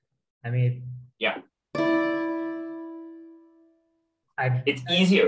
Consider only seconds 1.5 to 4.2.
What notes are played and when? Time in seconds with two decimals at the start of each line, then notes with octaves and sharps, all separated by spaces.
1.75 E4 D5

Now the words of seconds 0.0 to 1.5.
i mean Yeah.